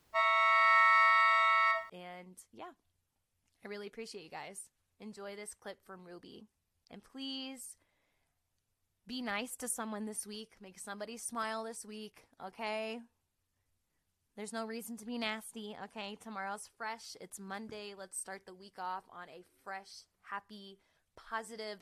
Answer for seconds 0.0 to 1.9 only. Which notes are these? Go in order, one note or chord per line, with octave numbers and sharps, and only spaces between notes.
E5 A#5 C#6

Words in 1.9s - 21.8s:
And yeah, I really appreciate you guys. Enjoy this clip from Ruby. And please be nice to someone this week. Make somebody smile this week, okay? There's no reason to be nasty, okay? Tomorrow's fresh. It's Monday. Let's start the week off on a fresh, happy, positive